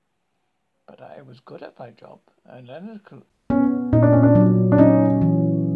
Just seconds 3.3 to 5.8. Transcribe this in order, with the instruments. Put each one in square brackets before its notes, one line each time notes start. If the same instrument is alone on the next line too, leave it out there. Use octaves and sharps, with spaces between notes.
[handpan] B3 [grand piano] C#4
[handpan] A#2 [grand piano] D#4
[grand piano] D4
C#4
D4
[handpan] F#3
[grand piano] D4
[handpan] C#4 [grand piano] D#4
[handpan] E3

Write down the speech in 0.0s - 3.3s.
but I was good at my job, and analytical,